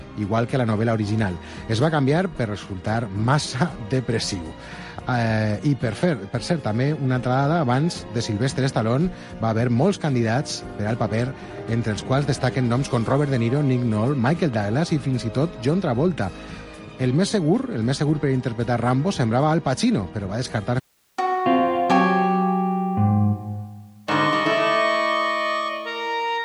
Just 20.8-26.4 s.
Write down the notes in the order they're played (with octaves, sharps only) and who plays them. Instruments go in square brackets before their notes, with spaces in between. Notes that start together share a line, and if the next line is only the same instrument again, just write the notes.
[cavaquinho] F#4
[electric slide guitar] C4 F4
[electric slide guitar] F#3 [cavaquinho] G4 G#5 C#6
[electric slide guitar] G#2
[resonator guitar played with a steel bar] G#2 B2 D3 [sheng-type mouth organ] D5 D#5 C#6
[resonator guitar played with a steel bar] G3
A3 E4
[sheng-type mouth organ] A#4 A#5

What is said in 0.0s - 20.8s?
igual que la novel·la original. Es va canviar per resultar massa depressiu. Eh, I per, fer, per cert, també una altra dada, abans de Sylvester Stallone va haver molts candidats per al paper, entre els quals destaquen noms com Robert De Niro, Nick Nolte, Michael Douglas i fins i tot John Travolta. El més segur, el més segur per interpretar Rambo semblava Al Pacino, però va descartar